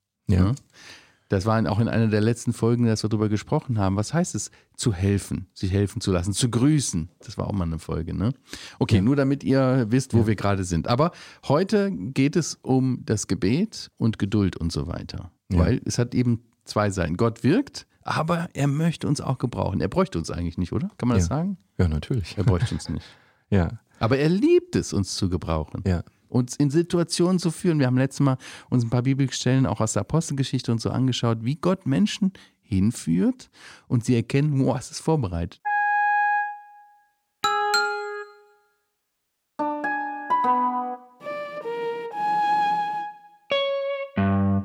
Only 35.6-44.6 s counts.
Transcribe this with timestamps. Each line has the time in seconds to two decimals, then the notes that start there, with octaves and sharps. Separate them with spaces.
35.66 G#5
37.44 G#4 E6
37.74 F6
39.59 D4
39.84 G#5
40.30 B5
40.44 B3
41.23 D5
41.64 A#4
42.15 G#5
43.52 C#5
44.17 G2